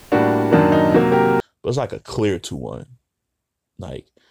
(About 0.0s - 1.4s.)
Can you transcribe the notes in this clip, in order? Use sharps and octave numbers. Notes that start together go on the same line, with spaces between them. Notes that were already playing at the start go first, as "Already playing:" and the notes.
A2 G3 A#3 D4 F#4
F#2 D#3 F#3 A#3 D4
D#4
C3 F#3 A#3
G4 A#4